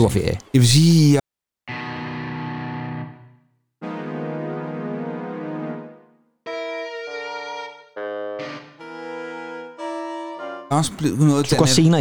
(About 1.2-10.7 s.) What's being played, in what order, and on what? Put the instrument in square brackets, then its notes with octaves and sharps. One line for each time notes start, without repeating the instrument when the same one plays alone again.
[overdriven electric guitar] B2 D#3
[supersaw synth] D#3 F3 G#3 A#3 B3 D#4
[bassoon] E4 [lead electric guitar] A#4
[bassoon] D3
G#2
[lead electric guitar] B2 D3
[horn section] E3 B3 A#4 B4 G#5 A#5
E4 D5 A#5
F#2 C#4 F4 D5 F5 G5